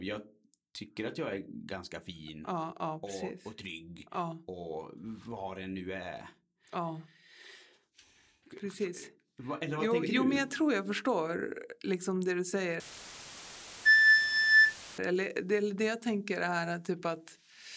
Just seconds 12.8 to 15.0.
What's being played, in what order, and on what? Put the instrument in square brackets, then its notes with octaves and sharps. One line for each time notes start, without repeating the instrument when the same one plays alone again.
[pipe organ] A6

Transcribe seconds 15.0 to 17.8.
Eller det, det jag tänker är att typ att